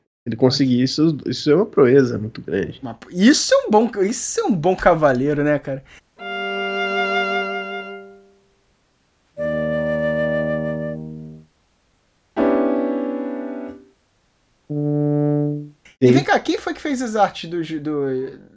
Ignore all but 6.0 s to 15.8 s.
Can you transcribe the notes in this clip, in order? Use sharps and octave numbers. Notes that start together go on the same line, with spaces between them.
G3 F5
D#2 D#3 D5
B3 C#4 D4 E4 G4
D3